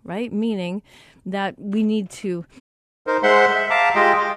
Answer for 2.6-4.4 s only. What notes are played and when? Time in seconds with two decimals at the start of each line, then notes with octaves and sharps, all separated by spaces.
3.07 D#4 A#4 C5
3.23 G#3 C5 E5 F#5 C6
3.56 E5
3.70 E5 F5 A5 A#5 D6
3.95 G#3 F4 G4 D#5 G5
4.19 D#5